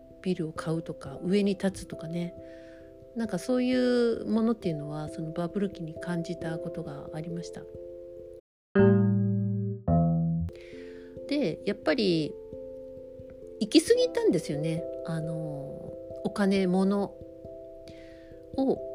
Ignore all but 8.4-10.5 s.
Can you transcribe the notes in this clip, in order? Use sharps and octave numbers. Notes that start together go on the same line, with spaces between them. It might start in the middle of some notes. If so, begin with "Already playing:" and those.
A2 G3
E2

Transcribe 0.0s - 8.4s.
ビルを買うとか上に立つとかね。なんかそういうものっていうのはそのバブル期に感じたことがありました。